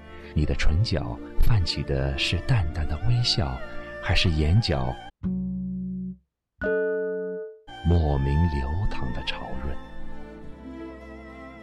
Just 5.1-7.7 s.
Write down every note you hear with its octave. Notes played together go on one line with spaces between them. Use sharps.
C2 F#3
F#3 C#4 A4 D#5 F#6